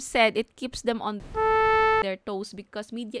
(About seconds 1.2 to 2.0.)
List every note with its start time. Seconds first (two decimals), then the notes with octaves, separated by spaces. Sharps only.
1.37 A4